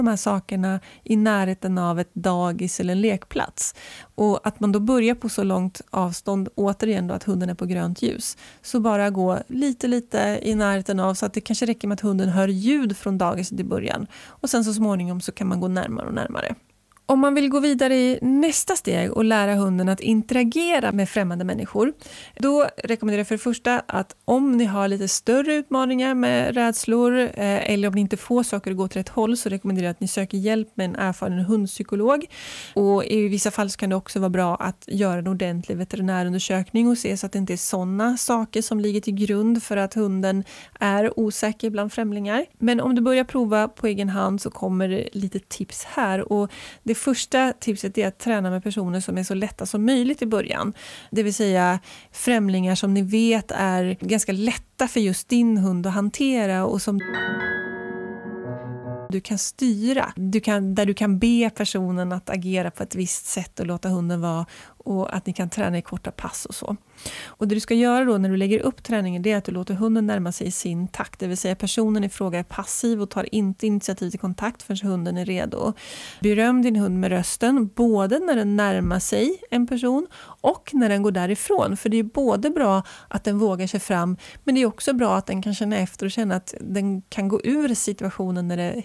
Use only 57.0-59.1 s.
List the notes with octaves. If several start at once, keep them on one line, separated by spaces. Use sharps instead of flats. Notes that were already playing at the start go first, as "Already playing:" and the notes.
Already playing: F#3 G#6 B6
A#3
F#6 A#6
F#3
G#6 B6
A#3
A#3
F#3
F#3
F#3
B2
B2
B2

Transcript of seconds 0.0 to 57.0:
de här sakerna i närheten av ett dagis eller en lekplats. Och att man då börjar på så långt avstånd, återigen då att hunden är på grönt ljus. Så bara gå lite, lite i närheten av så att det kanske räcker med att hunden hör ljud från dagiset i början. Och sen så småningom så kan man gå närmare och närmare. Om man vill gå vidare i nästa steg och lära hunden att interagera med främmande människor, då rekommenderar jag för det första att om ni har lite större utmaningar med rädslor eh, eller om ni inte får saker att gå till rätt håll så rekommenderar jag att ni söker hjälp med en erfaren hundpsykolog. Och I vissa fall så kan det också vara bra att göra en ordentlig veterinärundersökning och se så att det inte är sådana saker som ligger till grund för att hunden är osäker bland främlingar. Men om du börjar prova på egen hand så kommer det lite tips här. Och det första tipset är att träna med personer som är så lätta som möjligt i början. Det vill säga främlingar som ni vet är ganska lätta för just din hund att hantera och som